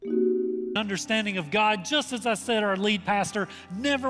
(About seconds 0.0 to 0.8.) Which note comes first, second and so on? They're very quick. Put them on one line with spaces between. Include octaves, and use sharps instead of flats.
G4 A#3 D#4 F#4 C4